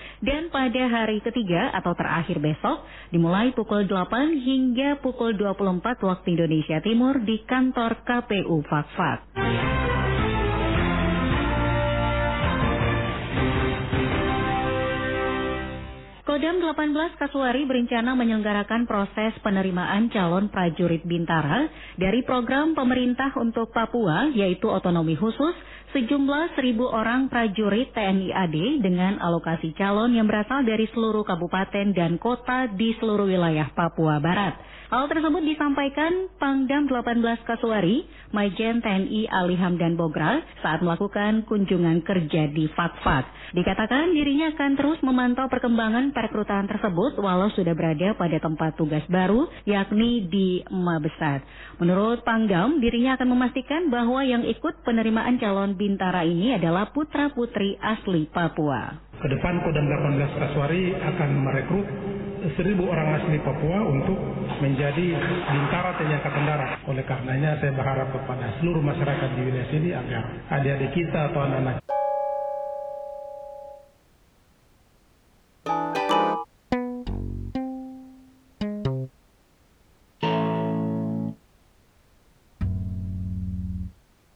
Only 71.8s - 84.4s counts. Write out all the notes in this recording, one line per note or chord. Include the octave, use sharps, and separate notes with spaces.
C#5 D5 G#5
E3 D4 A4 G#5
D4 G4 B4
F3 G#3 D#4 E4 A#4 G#5 B5 D6
B3
F#1
C4
G#3
C3
A2 E3 C#4 A4 A#5
D1 F#2